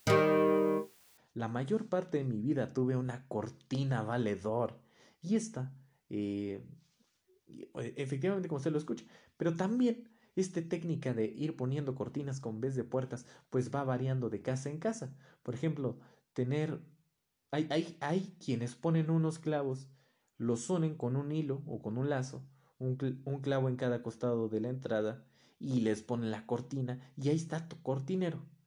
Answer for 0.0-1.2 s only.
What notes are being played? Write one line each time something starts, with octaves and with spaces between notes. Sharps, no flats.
D#3 G3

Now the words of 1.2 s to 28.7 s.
La mayor parte de mi vida tuve una cortina valedor. Y esta, eh, eh, efectivamente como usted lo escucha, pero también esta técnica de ir poniendo cortinas con vez de puertas, pues va variando de casa en casa. Por ejemplo, tener, hay, hay, hay quienes ponen unos clavos, los unen con un hilo o con un lazo, un, un clavo en cada costado de la entrada y les ponen la cortina y ahí está tu cortinero.